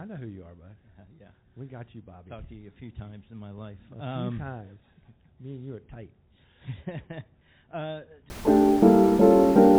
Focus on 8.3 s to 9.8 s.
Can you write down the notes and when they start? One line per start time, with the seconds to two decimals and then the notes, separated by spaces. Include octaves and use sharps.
8.45 A3 D4 G4
8.82 G3 A#3 E4 A4
9.19 G3 C#4 F4 A4
9.55 G3 A#3 D4 G4 A#4